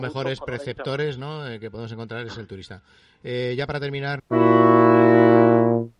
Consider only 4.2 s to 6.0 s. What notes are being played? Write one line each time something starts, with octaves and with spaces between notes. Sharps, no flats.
A#2 E4 F#4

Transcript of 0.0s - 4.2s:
mejores preceptores ¿no? Eh, que podemos encontrar es el turista. Eh, ya para terminar